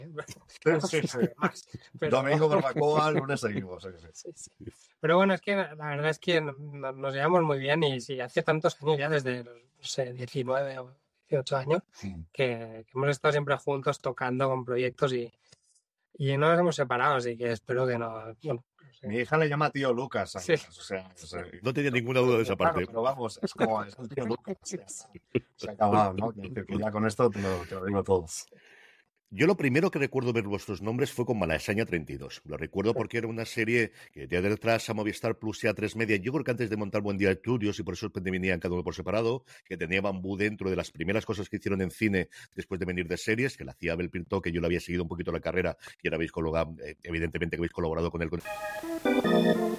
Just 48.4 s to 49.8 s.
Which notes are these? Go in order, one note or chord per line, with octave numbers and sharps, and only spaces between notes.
D#5 G#5
E4
B3 C4 D4 G4 B4 D6
F3 G#3 A#3 D#5 A6
A3 F4